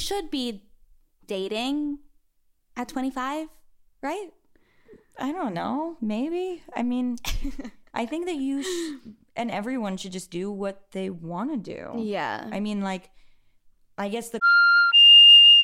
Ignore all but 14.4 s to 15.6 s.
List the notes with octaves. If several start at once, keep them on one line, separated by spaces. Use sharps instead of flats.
F6
F7